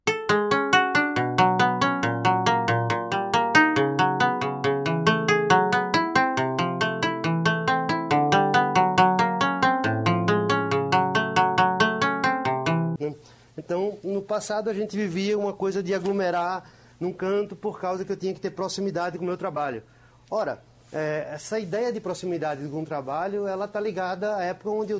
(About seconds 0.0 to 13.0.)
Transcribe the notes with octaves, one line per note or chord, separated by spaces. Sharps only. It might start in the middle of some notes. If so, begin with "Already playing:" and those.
A4
G#3
C#4
F#4
D4
B2
F#3
B3
C#4
A#2
F#3
A#3
A#2
A#2
G3
A#3
D#4
C#3
F#3
B3
C#3
C#3
E3
A3
G#4
F#3
B3
E4
C4
C3
F3
A3
E4
E3
A3
C4
E4
D3
G3
B3
F#3
F#3
A#3
C#4
C4
A2
F3
G#3
C#4
C#3
F#3
A3
F#3
F#3
A3
C#4
C4
C3
E3